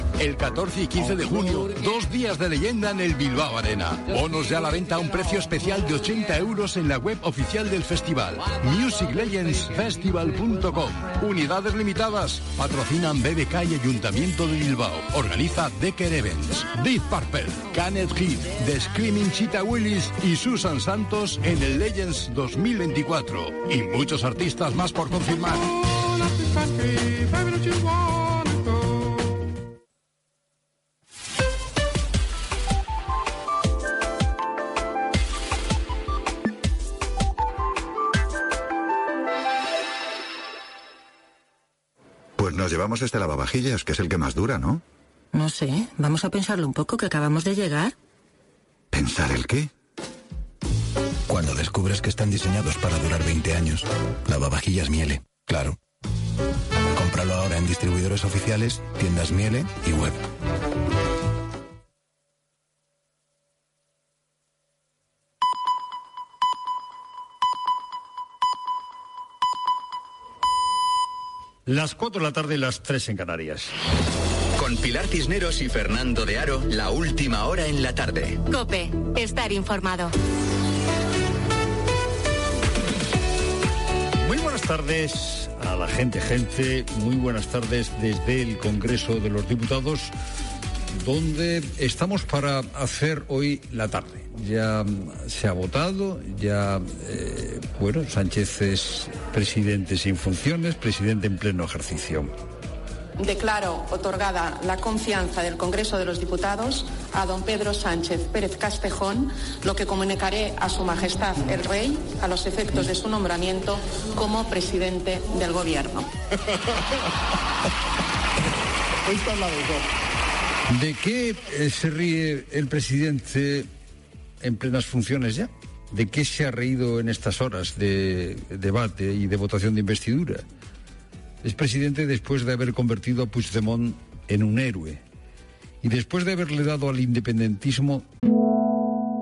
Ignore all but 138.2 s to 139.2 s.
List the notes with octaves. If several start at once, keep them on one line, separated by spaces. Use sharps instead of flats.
A3 B3